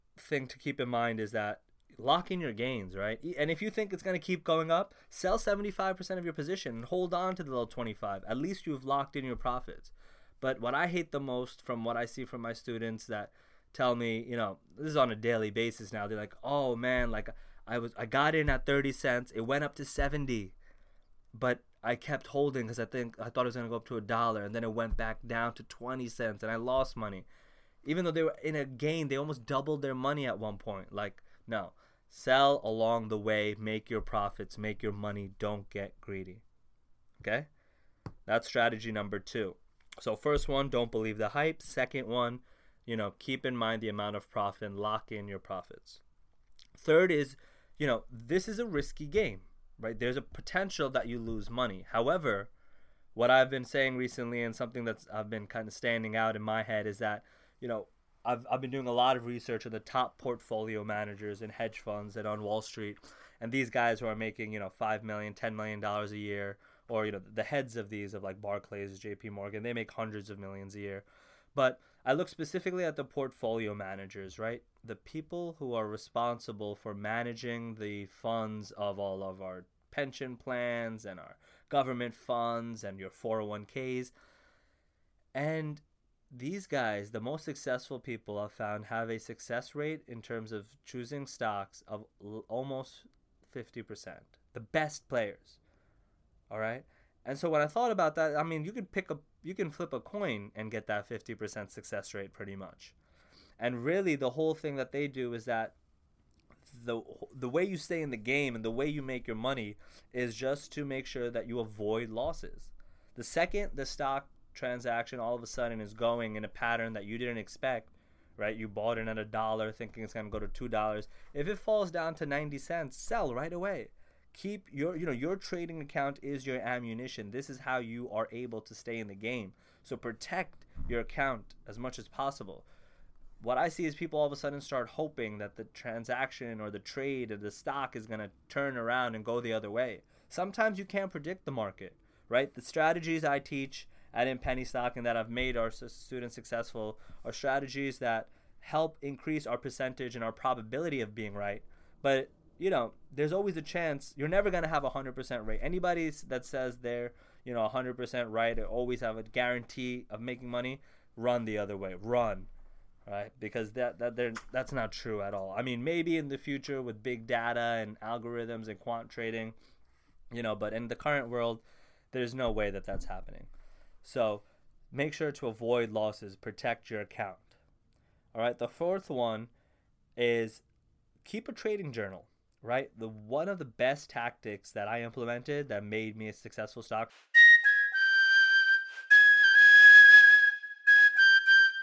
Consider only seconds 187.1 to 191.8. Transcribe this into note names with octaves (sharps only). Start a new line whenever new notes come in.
A#6
G#6
G6
G#6
G6
G#6
G#6
G6
G6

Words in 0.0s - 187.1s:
thing to keep in mind is that lock in your gains, right? And if you think it's going to keep going up, sell 75% of your position and hold on to the little 25. At least you've locked in your profits. But what I hate the most from what I see from my students that tell me, you know, this is on a daily basis now. They're like, "Oh man, like I was I got in at 30 cents, it went up to 70." But I kept holding cuz I think I thought it was going to go up to a dollar and then it went back down to 20 cents and I lost money even though they were in a gain, they almost doubled their money at one point. Like, no, sell along the way, make your profits, make your money, don't get greedy. Okay? That's strategy number two. So, first one, don't believe the hype. Second one, you know, keep in mind the amount of profit and lock in your profits. Third is, you know, this is a risky game, right? There's a potential that you lose money. However, what I've been saying recently and something that's I've been kind of standing out in my head is that you know, I've, I've been doing a lot of research on the top portfolio managers and hedge funds and on Wall Street. And these guys who are making, you know, $5 million, $10 million a year, or, you know, the heads of these, of like Barclays, JP Morgan, they make hundreds of millions a year. But I look specifically at the portfolio managers, right? The people who are responsible for managing the funds of all of our pension plans and our government funds and your 401ks. And these guys, the most successful people I've found, have a success rate in terms of choosing stocks of l- almost 50%. The best players. All right? And so when I thought about that, I mean, you can pick a you can flip a coin and get that 50% success rate pretty much. And really the whole thing that they do is that the the way you stay in the game and the way you make your money is just to make sure that you avoid losses. The second the stock transaction all of a sudden is going in a pattern that you didn't expect, right? You bought it at a dollar thinking it's going to go to $2. If it falls down to 90 cents, sell right away. Keep your, you know, your trading account is your ammunition. This is how you are able to stay in the game. So protect your account as much as possible. What I see is people all of a sudden start hoping that the transaction or the trade or the stock is going to turn around and go the other way. Sometimes you can't predict the market, right? The strategies I teach at in penny stock and that i've made our students successful are strategies that help increase our percentage and our probability of being right. But you know, there's always a chance you're never gonna have a hundred percent right. Anybody that says they're you know hundred percent right or always have a guarantee of making money, run the other way. Run, right? Because that that they're, that's not true at all. I mean, maybe in the future with big data and algorithms and quant trading, you know, but in the current world, there's no way that that's happening. So make sure to avoid losses, protect your account. All right, the fourth one is keep a trading journal, right? The one of the best tactics that I implemented that made me a successful stock